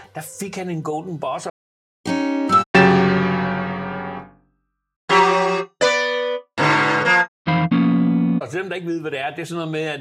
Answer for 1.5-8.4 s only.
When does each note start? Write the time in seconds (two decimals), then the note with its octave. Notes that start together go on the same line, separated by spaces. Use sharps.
2.05 C#4 D#4 G4
2.49 A#2 G3 E6
2.74 G1 C#3 F#3 G4 A6 E7
5.09 F3 F#3 G4
5.81 B3 B4 D5
6.58 G#2 B2 D3
7.05 F3 A#3
7.47 F2 D#3 E3 C5 F5 B5
7.71 F3 A#3 B3 C#4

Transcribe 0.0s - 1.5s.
Der fik han en Golden Buzzer.